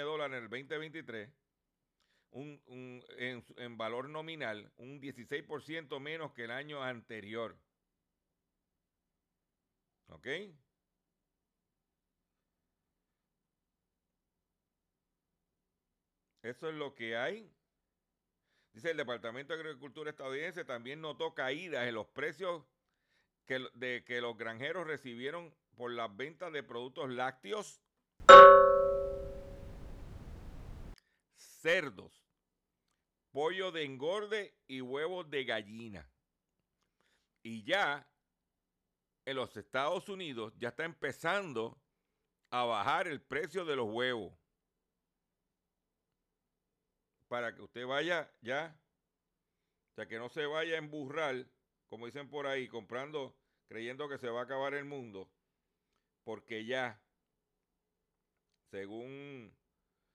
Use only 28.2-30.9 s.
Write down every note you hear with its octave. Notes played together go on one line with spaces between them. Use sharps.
G4 C5 C#5 D#5 E6